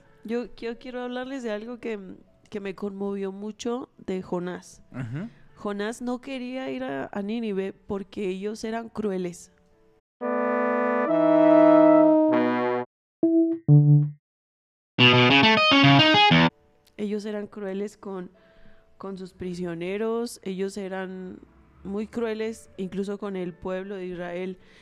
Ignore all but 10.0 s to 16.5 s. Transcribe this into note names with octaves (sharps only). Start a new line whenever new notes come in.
A3 B3 D5
E3 D#4 E5
B2
E4
D3
B2
B2
C#3
A3
D#5
C#4
C#3
D#4
G#4
E2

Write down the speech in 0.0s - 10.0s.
Yo, yo quiero hablarles de algo que, que me conmovió mucho de Jonás. Jonás no quería ir a, a Nínive porque ellos eran crueles.